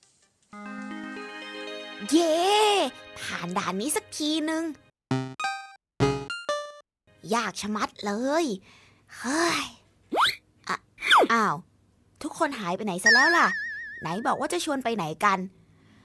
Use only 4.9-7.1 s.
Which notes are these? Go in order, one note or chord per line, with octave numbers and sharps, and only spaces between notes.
C3
G5 D#6
B1 C#3 G#4
F6
D5